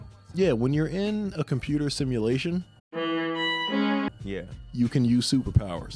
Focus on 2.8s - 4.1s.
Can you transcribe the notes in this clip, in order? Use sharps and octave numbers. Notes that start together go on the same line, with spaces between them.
E3
B5
G#3 C#4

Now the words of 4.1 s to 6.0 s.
yeah. You can use superpowers.